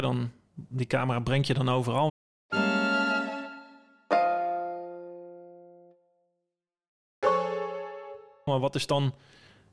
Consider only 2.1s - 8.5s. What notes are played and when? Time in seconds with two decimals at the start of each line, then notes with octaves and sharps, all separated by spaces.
2.53 G3 G#3 A#3 C#4 E5 A5 F6
4.11 F3 D#5 F5
7.23 G#4 A4 C5 C#5 C#6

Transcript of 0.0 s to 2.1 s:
Dan, die camera brengt je dan overal.